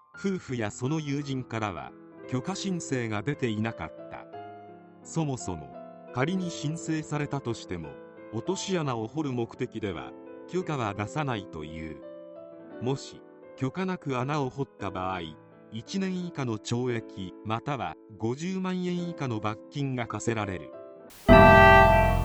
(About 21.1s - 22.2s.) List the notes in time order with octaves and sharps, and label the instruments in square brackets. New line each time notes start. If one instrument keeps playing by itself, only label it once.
[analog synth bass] F1 [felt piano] D#2 A2 G3 [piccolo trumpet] G4 [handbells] E5 A5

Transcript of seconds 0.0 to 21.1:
夫婦やその友人からは許可申請が出ていなかった。そもそも仮に申請されたとしても落とし穴を掘る目的では許可は出さないという。もし許可なく穴を掘った場合 1年以下の懲役または50万円以下の罰金が課せられる。